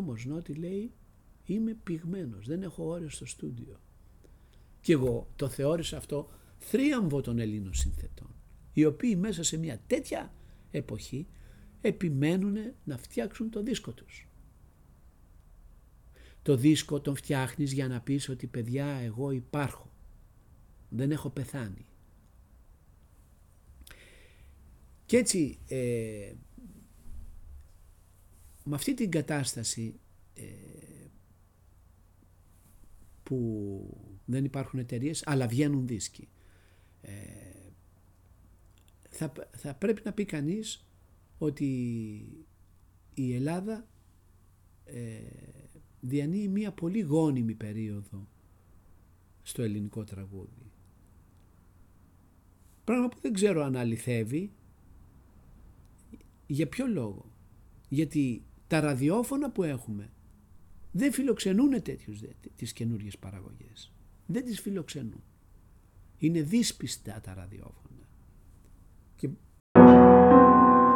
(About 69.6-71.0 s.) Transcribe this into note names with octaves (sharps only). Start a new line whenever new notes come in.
E2 B2 F#3 B3
C4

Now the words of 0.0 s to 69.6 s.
όμως Νότι λέει, είμαι πυγμένος, δεν έχω ώρες στο στούντιο. Και εγώ το θεώρησα αυτό θρίαμβο των Ελλήνων συνθετών, οι οποίοι μέσα σε μια τέτοια εποχή επιμένουν να φτιάξουν το δίσκο τους. Το δίσκο τον φτιάχνεις για να πεις ότι παιδιά εγώ υπάρχω. Δεν έχω πεθάνει. Και έτσι ε, με αυτή την κατάσταση ε, που δεν υπάρχουν εταιρείες, αλλά βγαίνουν δίσκοι. Ε, θα, θα πρέπει να πει κανείς ότι η Ελλάδα ε, διανύει μια πολύ γόνιμη περίοδο στο ελληνικό τραγούδι. Πράγμα που δεν ξέρω αν αληθεύει. Για ποιο λόγο. Γιατί τα ραδιόφωνα που έχουμε δεν φιλοξενούν τέτοιους, τις καινούριες παραγωγές. Δεν τις φιλοξενούν. Είναι δύσπιστα τα ραδιόφωνα. Και